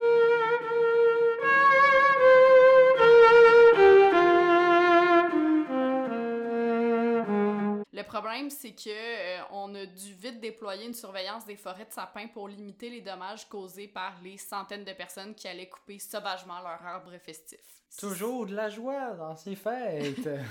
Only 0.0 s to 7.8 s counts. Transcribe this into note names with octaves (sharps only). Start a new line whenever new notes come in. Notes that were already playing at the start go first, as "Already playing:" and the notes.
Already playing: A#4
A#4
C#5
C5
A#4
G4
F4
D#4
C4
A#3
A#3
G#3